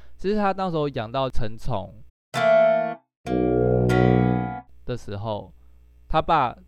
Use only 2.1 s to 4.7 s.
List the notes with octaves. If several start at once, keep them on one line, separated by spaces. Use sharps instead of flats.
E3 A3 A#3
B1 A#3
A#3 B3 C#4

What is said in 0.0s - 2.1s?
其实他当时候养到成虫